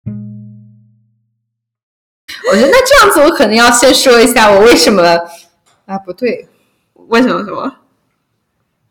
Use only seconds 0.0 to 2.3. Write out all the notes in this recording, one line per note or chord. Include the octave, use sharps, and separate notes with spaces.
A#2 G#3